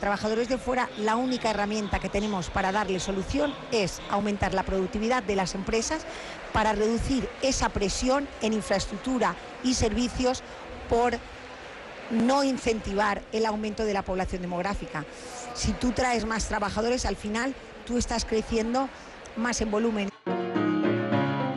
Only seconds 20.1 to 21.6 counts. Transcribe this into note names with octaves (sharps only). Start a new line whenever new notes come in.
F#3 A#3 F4
F3 G#3 D#4
A#2 G#3 C#4 F4
C#3 G#3 C#4 F4
C4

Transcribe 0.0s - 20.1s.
trabajadores de fuera, la única herramienta que tenemos para darle solución es aumentar la productividad de las empresas para reducir esa presión en infraestructura y servicios por no incentivar el aumento de la población demográfica. Si tú traes más trabajadores, al final tú estás creciendo más en volumen